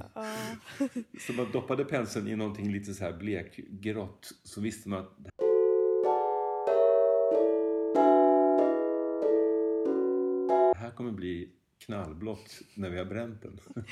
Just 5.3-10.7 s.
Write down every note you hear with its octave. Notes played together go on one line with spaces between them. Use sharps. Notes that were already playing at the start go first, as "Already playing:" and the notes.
F#4 A4 C5
G#4 B4 D5 F#5 A5
G4 A#4 C#5 E5
E4 A4 D5
D4 F#4 B4 E5 G#5
E4 G#4 B4 D#5
E4 A4 D5
C#4 F#4 B4
F#4 B4 E5 G#5